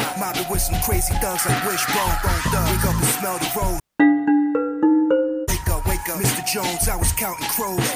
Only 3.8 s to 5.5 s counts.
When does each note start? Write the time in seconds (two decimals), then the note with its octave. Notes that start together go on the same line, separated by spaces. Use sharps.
4.00 D4 F5
4.27 D4
4.55 B4
4.83 D#4
5.11 C5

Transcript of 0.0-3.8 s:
Mobbing with some crazy thugs like Wishbone. Wake up and smell the road.